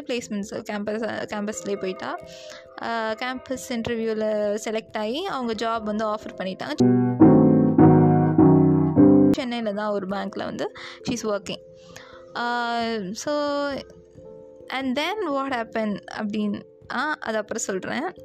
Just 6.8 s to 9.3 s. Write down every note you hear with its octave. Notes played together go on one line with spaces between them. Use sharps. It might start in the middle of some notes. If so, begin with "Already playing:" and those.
Already playing: B2 G3 B3
G2 D#3 F#3 A3 C4
G#2 D#3 F#3 B3
F#2 D#3 F#3
G2 D3 G3 C4